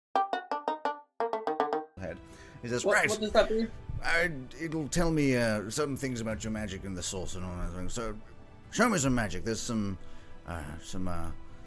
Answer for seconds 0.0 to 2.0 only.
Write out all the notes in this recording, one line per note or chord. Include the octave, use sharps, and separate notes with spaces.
G4
F#4
D4
D#4
D4
A#3
A3
D#3
D3
D#3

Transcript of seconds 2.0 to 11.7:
head. He says, what, "Right, what does that do? Uh, it'll tell me uh, some things about your magic and the source and all that thing. So, show me some magic. There's some uh, some uh,